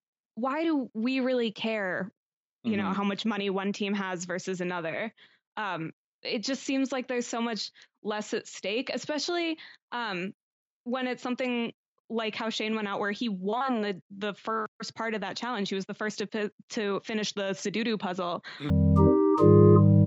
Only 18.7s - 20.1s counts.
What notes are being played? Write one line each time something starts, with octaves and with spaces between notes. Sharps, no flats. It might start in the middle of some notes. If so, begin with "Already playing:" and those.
Already playing: F2 D#3 G3
D#4 G4
G#2 D#3 G3 F4 G#4